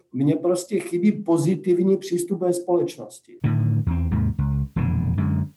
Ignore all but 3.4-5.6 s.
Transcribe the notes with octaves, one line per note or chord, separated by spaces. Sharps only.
A2 D3 D#3
E2 C4
D#2 G#2 C3
C#2
E1 F2 A#2 D3
F#2 D3 G#3